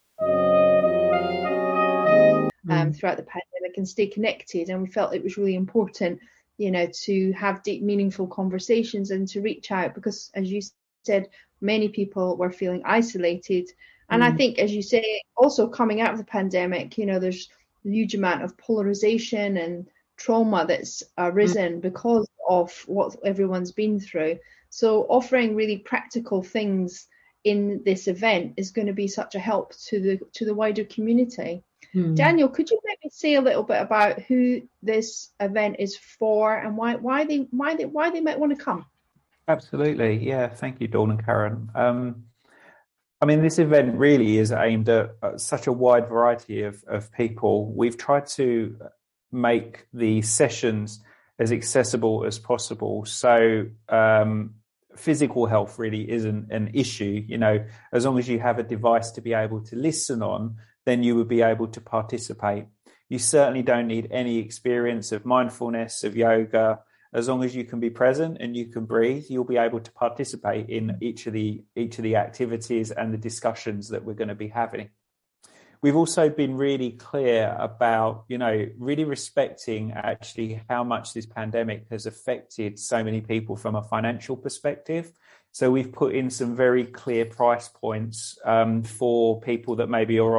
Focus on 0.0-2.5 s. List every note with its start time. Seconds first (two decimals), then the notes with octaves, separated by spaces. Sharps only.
0.21 F#2 C#3 F#3 C4 D#5
0.82 F2 C3 F#3 D#5
1.12 F5
1.43 C3 F#3 C#4 D#5
1.74 D#5
2.04 D#2 D#3 G#3 C4 D#5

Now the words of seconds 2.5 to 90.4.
um, mm. throughout the pandemic and stay connected. And we felt it was really important, you know, to have deep, meaningful conversations and to reach out because, as you said, many people were feeling isolated. And mm. I think, as you say, also coming out of the pandemic, you know, there's a huge amount of polarization and trauma that's arisen mm. because of what everyone's been through. So offering really practical things in this event is going to be such a help to the to the wider community. Hmm. Daniel, could you maybe say a little bit about who this event is for and why why they why they why they might want to come? Absolutely, yeah. Thank you, Dawn and Karen. Um, I mean, this event really is aimed at, at such a wide variety of, of people. We've tried to make the sessions as accessible as possible. So um, physical health really isn't an issue. You know, as long as you have a device to be able to listen on, then you would be able to participate. You certainly don't need any experience of mindfulness, of yoga. As long as you can be present and you can breathe, you'll be able to participate in each of the each of the activities and the discussions that we're going to be having we've also been really clear about, you know, really respecting actually how much this pandemic has affected so many people from a financial perspective. So we've put in some very clear price points um, for people that maybe are